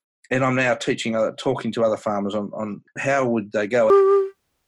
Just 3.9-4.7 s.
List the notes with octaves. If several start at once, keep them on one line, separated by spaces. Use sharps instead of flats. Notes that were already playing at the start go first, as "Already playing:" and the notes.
Already playing: G4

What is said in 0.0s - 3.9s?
And I'm now teaching, other, talking to other farmers on, on how would they go